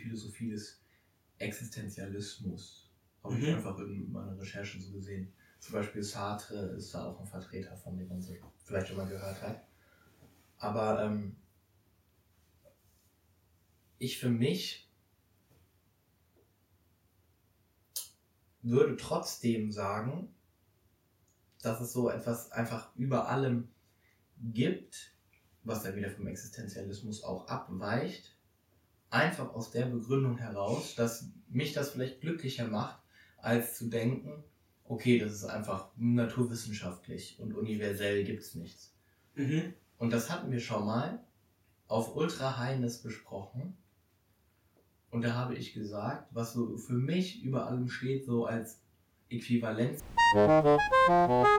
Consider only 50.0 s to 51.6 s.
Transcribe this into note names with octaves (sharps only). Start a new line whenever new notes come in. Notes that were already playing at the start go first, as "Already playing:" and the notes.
A#5
G#2
D#3
D3
G#5
C5
F3
B2
G#4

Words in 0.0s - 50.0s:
Philosophie des Existenzialismus. Habe ich Mhm. einfach in meiner Recherche so gesehen. Zum Beispiel Sartre ist da auch ein Vertreter von, den man so vielleicht schon mal gehört hat. Aber ähm, ich für mich würde trotzdem sagen, dass es so etwas einfach über allem gibt, was dann wieder vom Existenzialismus auch abweicht, einfach aus der Begründung heraus, dass mich das vielleicht glücklicher macht, als zu denken, okay, das ist einfach naturwissenschaftlich und universell gibt's nichts. Mhm. Und das hatten wir schon mal auf Ultra Heines besprochen. Und da habe ich gesagt, was so für mich über allem steht, so als Äquivalent